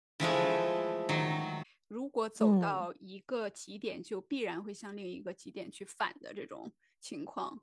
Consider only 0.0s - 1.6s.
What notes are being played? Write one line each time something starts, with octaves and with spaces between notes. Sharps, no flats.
E3 F3 G#3 A3
D#3 F#3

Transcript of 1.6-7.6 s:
如果走到一个极点，就必然会向另一个极点去反的这种情况。